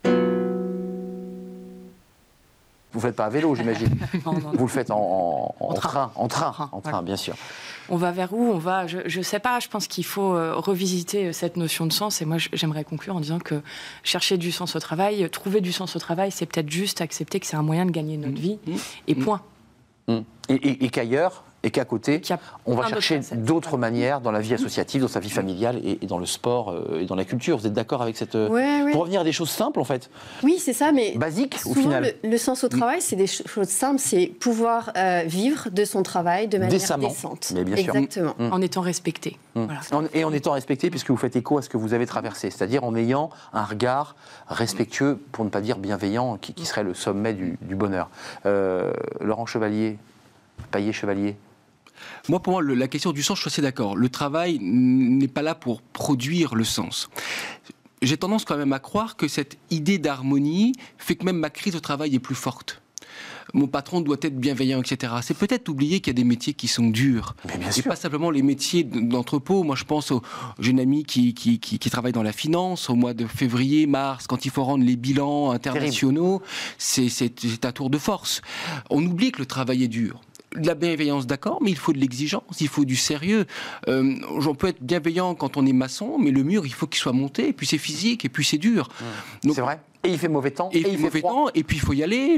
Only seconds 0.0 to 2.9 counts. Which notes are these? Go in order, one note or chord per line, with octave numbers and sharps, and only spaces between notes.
F#3 B3 F4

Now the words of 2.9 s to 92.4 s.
Vous ne le faites pas à vélo, j'imagine. Vous le faites en, en- en En train. train. En train, En train, en train, voilà. bien sûr. On va vers où? On va, je, je sais pas. Je pense qu'il faut euh, revisiter cette notion de sens. Et moi, j'aimerais conclure en disant que chercher du sens au travail, trouver du sens au travail, c'est peut-être juste accepter que c'est un moyen de gagner notre vie. Mmh. Et point. Et- et qu'ailleurs, et qu'à côté, on va chercher d'autres manières dans la vie associative, dans sa vie familiale et, et dans le sport euh, et dans la culture. Vous êtes d'accord avec cette. euh, Ouais, ouais. Pour revenir à des choses simples, en fait, Oui, c'est ça, mais basiques au souvent final. le, le sens au travail, c'est des choses simples, c'est pouvoir euh, vivre de son travail de manière Décemment. décente. Mais bien sûr. Exactement. Mm. En étant respecté. Voilà. En- Et en étant respecté, puisque vous faites écho à ce que vous avez traversé, c'est-à-dire en ayant un regard respectueux, pour ne pas dire bienveillant, qui, qui serait le sommet du, du bonheur. Euh, Laurent Chevalier, Paillet Chevalier, Moi, pour moi, le- la question du sens, je suis assez d'accord. Le travail n'est pas là pour produire le sens. J'ai tendance quand même à croire que cette idée d'harmonie fait que même ma crise au travail est plus forte. Mon patron doit être bienveillant, etc. C'est peut-être oublier qu'il y a des métiers qui sont durs. Mais bien Et sûr. pas simplement les métiers d'entrepôt. Moi, je pense au, j'ai une amie qui, qui, qui, qui travaille dans la finance au mois de février, mars, quand il faut rendre les bilans internationaux. C'est un tour de force. On oublie que le travail est dur. De la bienveillance, d'accord, mais il faut de l'exigence, il faut du sérieux. Euh, on peut être bienveillant quand on est maçon, mais le mur, il faut qu'il soit monté, et puis c'est physique, et puis c'est dur. C'est vrai Et il fait mauvais temps et, il fait mauvais froid. temps, et puis il faut y aller.